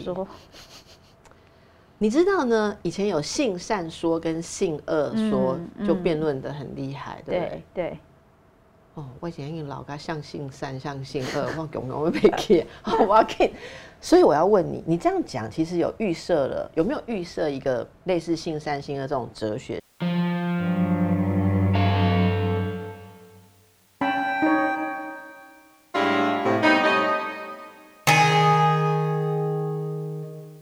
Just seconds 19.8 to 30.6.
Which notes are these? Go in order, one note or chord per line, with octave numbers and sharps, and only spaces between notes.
F3
G2 F#3
A4 F5
C#4 G5 A5 B5
D#4 C#5
A2 G3 G#3 D4 E4 F4
A2 C3
G3 B3 C4 D#4
G3 A3 C#5 D#5
D#3 G#4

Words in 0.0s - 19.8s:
说，你知道呢？以前有性善说跟性恶说，就辩论的很厉害，对不对？对。哦，我以前老家像信三，像性恶，我讲讲会被骗，我要骗。所以我要问你，你这样讲其实有预设了，有没有预设一个类似性三性的这种哲学？